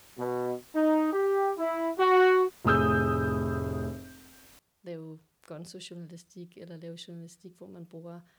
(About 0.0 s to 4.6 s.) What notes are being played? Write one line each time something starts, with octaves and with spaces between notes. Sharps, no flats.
B2
D#4
G4
E4
F#4
F1 A2 G#4 D#6 E6 G6